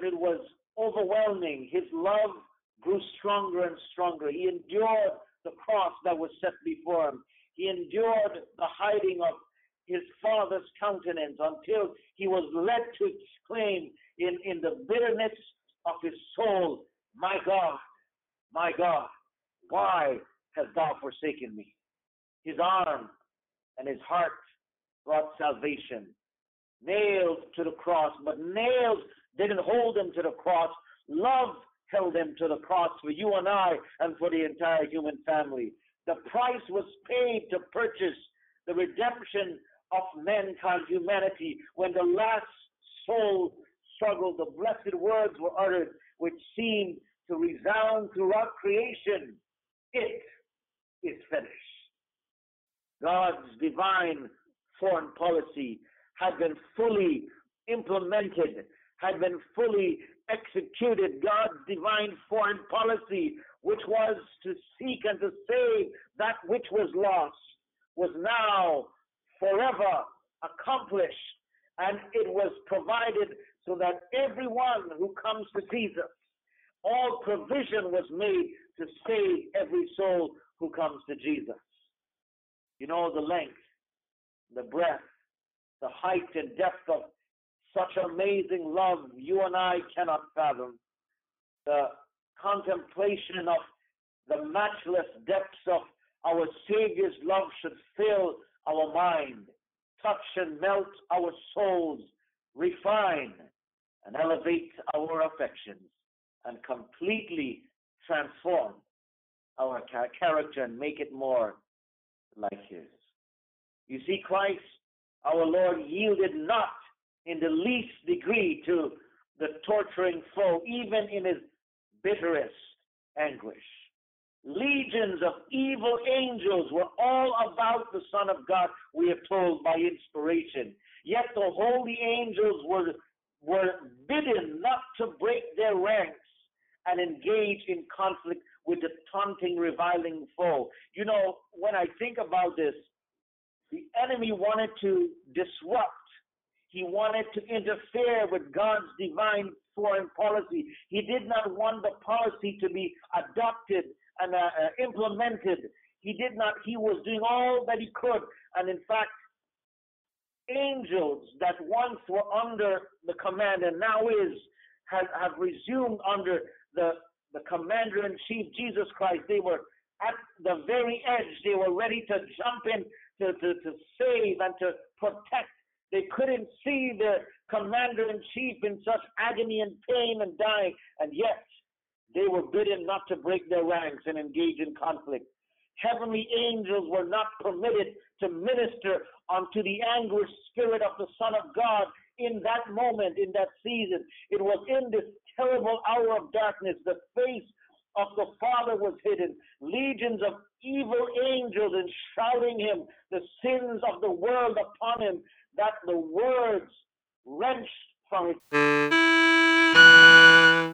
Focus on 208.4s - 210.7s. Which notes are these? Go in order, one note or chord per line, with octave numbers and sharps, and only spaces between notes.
D3
E4
E3 F#6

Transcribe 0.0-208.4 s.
it was overwhelming. His love grew stronger and stronger. He endured the cross that was set before him. He endured the hiding of his father's countenance until he was led to exclaim in, in the bitterness of his soul, My God, my God, why hast thou forsaken me? His arm and his heart brought salvation. Nailed to the cross, but nails didn't hold him to the cross. Love held him to the cross for you and I and for the entire human family. The price was paid to purchase the redemption of mankind, humanity. When the last soul struggled, the blessed words were uttered, which seemed to resound throughout creation. It is finished. God's divine foreign policy had been fully implemented, had been fully executed. God's divine foreign policy, which was to seek and to save that which was lost, was now forever accomplished. And it was provided so that everyone who comes to Jesus, all provision was made to save every soul who comes to Jesus. You know the length the breadth, the height and depth of such amazing love you and I cannot fathom. The contemplation of the matchless depths of our Savior's love should fill our mind, touch and melt our souls, refine and elevate our affections, and completely transform our character and make it more like His. You see, Christ, our Lord, yielded not in the least degree to the torturing foe, even in his bitterest anguish. Legions of evil angels were all about the Son of God, we are told by inspiration. Yet the holy angels were, were bidden not to break their ranks and engage in conflict with the taunting, reviling foe. You know, when I think about this, the enemy wanted to disrupt. He wanted to interfere with God's divine foreign policy. He did not want the policy to be adopted and uh, uh, implemented. He did not, he was doing all that he could. And in fact, angels that once were under the command and now is, have, have resumed under the, the commander in chief, Jesus Christ. They were at the very edge. They were ready to jump in to, to, to save and to protect. They couldn't see the commander in chief in such agony and pain and dying, and yet they were bidden not to break their ranks and engage in conflict. Heavenly angels were not permitted to minister unto the anguished spirit of the Son of God in that moment, in that season. It was in this terrible hour of darkness, the face of the Father was hidden, legions of evil angels enshrouding him, the sins of the world upon him, that the words wrenched from his